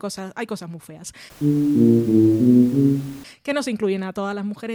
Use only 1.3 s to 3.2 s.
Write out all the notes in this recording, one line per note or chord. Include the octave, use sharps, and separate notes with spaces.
D3
A#2
A2
B2
C#3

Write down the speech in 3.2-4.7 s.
que no se incluyen a todas las mujeres